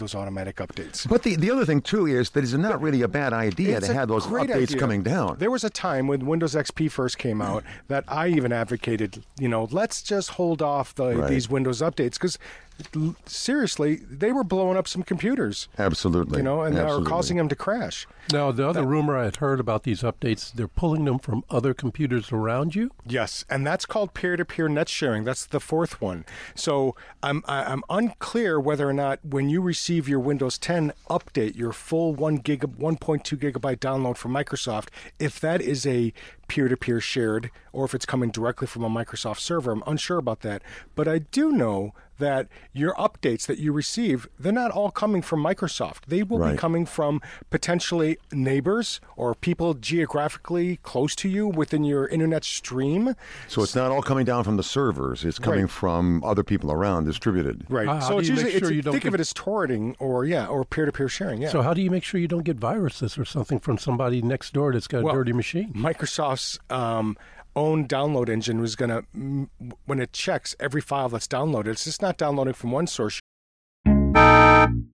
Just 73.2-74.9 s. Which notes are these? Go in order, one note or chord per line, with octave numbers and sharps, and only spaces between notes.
C#2 G#3
A#1 D#4 A4 G5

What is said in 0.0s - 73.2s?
those automatic updates. but the, the other thing too is that it's not really a bad idea It's to have those updates idea. coming down. There was a time when Windows XP first came out that I even advocated, you know, let's just hold off the, Right. these Windows updates because seriously, they were blowing up some computers, Absolutely. you know, and they are causing them to crash. Now, the other rumor I had heard about these updates, they're pulling them from other computers around you. Yes, and that's called peer-to-peer net sharing. That's the fourth one. So I'm I'm unclear whether or not when you receive your Windows 10 update, your full one gig 1.2 gigabyte download from Microsoft, if that is a peer-to-peer shared or if it's coming directly from a Microsoft server. I'm unsure about that, but I do know that your updates that you receive, they're not all coming from Microsoft. They will Right. be coming from potentially neighbors or people geographically close to you within your internet stream. So it's not all coming down from the servers. It's coming Right. from other people around, distributed. Right. Ah, how- how so do it's you make usually sure it's, you don't think of it as torrenting or yeah, or peer-to-peer sharing. Yeah. So, how do you make sure you don't get viruses or something from somebody next door that's got Well, a dirty machine? Microsoft's um, own download engine was going to, when it checks every file that's downloaded, it's just not downloading from one source.